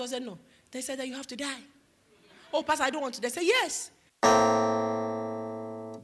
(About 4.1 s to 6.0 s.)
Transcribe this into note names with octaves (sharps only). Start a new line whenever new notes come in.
A2 A#3 C4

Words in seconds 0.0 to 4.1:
all? I said, No. They said that you have to die. Oh, Pastor, I don't want to. They said, Yes.